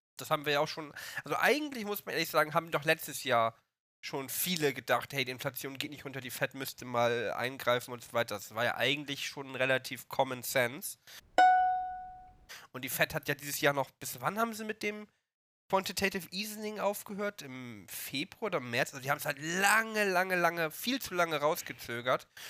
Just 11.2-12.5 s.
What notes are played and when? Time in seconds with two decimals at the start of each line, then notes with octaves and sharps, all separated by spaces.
11.38 F#5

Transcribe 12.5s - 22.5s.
Und die Fed hat ja dieses Jahr noch, bis wann haben sie mit dem Quantitative Easing aufgehört? Im Februar oder März? Also die haben es halt lange, lange, lange, viel zu lange rausgezögert.